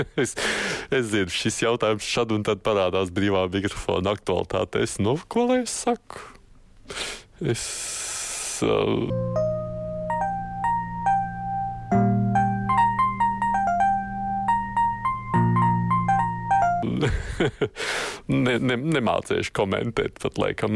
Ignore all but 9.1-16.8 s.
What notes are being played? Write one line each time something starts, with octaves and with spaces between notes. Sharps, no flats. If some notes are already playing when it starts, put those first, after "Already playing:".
Already playing: A#2 F3 C5
D#5
A#5
G5
A#5
G5
A#2 G3 F5
G5
C6
A#5
C6
A#5
A#5
G5
F5
G5
A#5
A#5
C6
A#2 F3 A#5
C6
A#5
C6
G5
A#5
G5
F5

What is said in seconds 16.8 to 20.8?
ne, ne, nemācīšu komentēt, pat laikam.